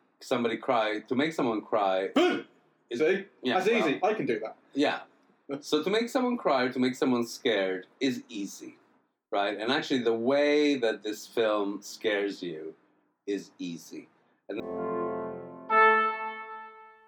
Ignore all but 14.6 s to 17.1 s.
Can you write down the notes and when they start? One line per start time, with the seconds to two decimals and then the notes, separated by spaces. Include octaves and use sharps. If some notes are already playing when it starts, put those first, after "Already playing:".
Already playing: F2 C3 F#3 A3
14.76 F3 F4
15.70 A3 A4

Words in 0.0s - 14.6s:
somebody cry, to make someone cry, is See, yeah, that's well, easy. I can do that. Yeah. So to make someone cry, or to make someone scared, is easy, right? And actually, the way that this film scares you is easy, and